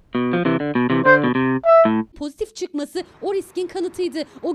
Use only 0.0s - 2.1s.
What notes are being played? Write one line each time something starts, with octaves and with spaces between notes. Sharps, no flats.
B2
F3
C3 E3
D3
B2
C3 E3
D3 C5
B2
C3
E5
A2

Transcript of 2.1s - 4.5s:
pozitif çıkması o riskin kanıtıydı. O